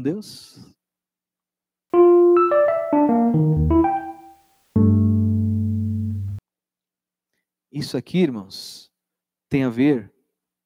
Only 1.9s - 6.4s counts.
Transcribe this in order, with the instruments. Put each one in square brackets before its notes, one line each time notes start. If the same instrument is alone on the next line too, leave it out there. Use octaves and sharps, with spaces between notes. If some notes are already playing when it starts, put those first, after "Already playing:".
[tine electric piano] F4
E6
D5
E5
D4
A#3
D#3
D#2
E4
G5
[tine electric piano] G2 [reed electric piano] A3